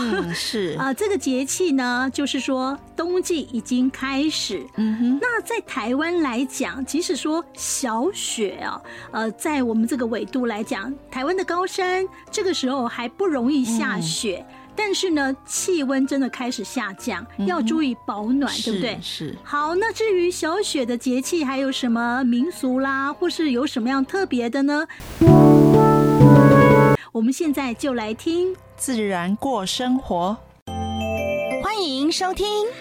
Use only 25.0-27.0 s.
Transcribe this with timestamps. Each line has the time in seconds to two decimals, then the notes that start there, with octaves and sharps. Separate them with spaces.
25.21 E4
25.27 D3 A3 D4 F#4
25.74 A4
26.20 C#3 G#3 D4 B4
26.35 C#5
26.51 C#5
26.61 B4
26.71 A4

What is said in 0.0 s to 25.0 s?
嗯、是啊，这个节气呢，就是说冬季已经开始。嗯哼。那在台湾来讲，即使说小雪啊，呃，在我们这个纬度来讲，台湾的高山这个时候还不容易下雪。嗯但是呢，气温真的开始下降，要注意保暖，嗯、对不对？是。好，那至于小雪的节气还有什么民俗啦，或是有什么样特别的呢？